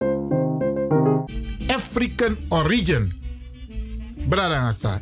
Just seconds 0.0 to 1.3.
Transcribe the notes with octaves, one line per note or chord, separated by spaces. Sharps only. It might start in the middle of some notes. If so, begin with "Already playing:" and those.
C#2 C5
C3 D#3 C5
C#2 C5
C5
C3 D#3 A#4
G#4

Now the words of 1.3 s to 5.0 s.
African origin. Bradangasa,